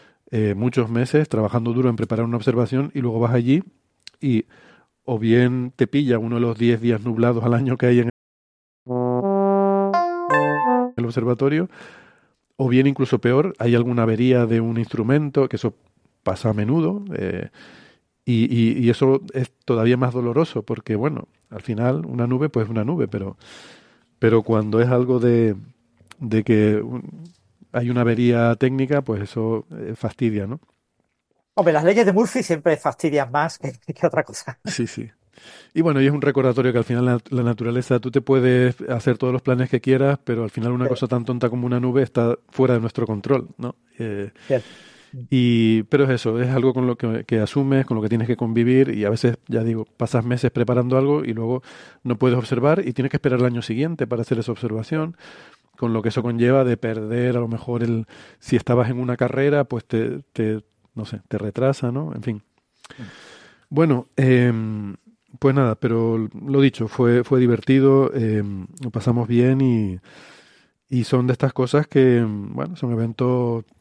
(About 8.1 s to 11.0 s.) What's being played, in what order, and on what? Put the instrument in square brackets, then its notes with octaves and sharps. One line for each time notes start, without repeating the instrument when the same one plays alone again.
[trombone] B2
G3
[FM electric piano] F4
[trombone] D3 [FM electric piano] C5 A5
[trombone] B3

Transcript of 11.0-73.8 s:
el observatorio, o bien incluso peor, hay alguna avería de un instrumento, que eso pasa a menudo. Eh, y, y, eso es todavía más doloroso porque, bueno, al final una nube pues es una nube, pero, pero cuando es algo de, de que hay una avería técnica, pues eso eh, fastidia, ¿no? Hombre, las leyes de Murphy siempre fastidian más que, que, otra cosa. Sí, sí. Y bueno, y es un recordatorio que al final la, la, naturaleza, tú te puedes hacer todos los planes que quieras, pero al final una sí. cosa tan tonta como una nube está fuera de nuestro control, ¿no? Eh, y, pero es eso, es algo con lo que, que, asumes, con lo que tienes que convivir y a veces, ya digo, pasas meses preparando algo y luego no puedes observar y tienes que esperar el año siguiente para hacer esa observación, con lo que eso conlleva de perder a lo mejor el, si estabas en una carrera, pues te, te no sé, te retrasa, ¿no? En fin. Bueno, eh, pues nada, pero lo dicho, fue, fue divertido, eh, lo pasamos bien y, y son de estas cosas que, bueno, son eventos